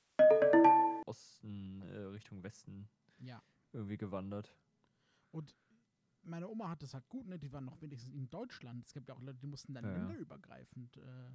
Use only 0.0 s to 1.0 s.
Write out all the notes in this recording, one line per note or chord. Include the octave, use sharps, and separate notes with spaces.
D#5
A4
D5
E4
A5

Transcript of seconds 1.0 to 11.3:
Osten äh, Richtung Westen Ja. irgendwie gewandert. Und meine Oma hat das halt gut, ne? Die waren noch wenigstens in Deutschland. Es gibt ja auch Leute, die mussten dann ja. länderübergreifend äh,